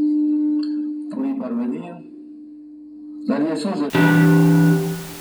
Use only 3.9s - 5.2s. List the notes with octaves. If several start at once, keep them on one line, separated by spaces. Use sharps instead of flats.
E3 D4 G4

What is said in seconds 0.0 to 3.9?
Pour y parvenir, la direction